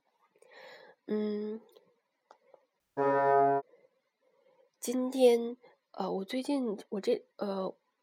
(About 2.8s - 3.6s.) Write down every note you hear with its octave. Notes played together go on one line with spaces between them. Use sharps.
C#3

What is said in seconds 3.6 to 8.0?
今天呃，我最近我这呃，